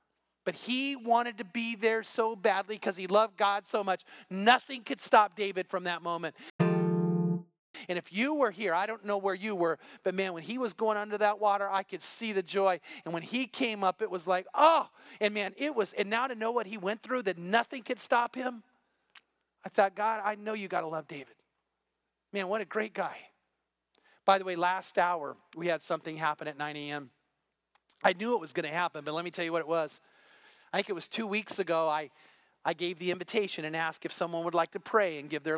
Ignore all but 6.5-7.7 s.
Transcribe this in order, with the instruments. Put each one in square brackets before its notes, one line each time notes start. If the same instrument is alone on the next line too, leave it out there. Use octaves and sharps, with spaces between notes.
[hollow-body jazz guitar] D#3 F3 G#3 F4 G4 A4